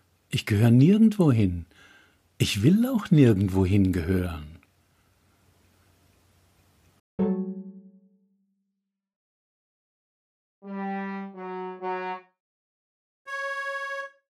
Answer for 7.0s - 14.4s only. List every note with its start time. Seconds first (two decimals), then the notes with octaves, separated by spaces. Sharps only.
7.19 F#3 G3 A3 F#4 A4 C#5
10.63 G3
11.34 F#3
11.78 F#3
13.27 C#5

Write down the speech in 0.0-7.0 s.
ich gehöre nirgendwo hin. Ich will auch nirgendwo hingehören.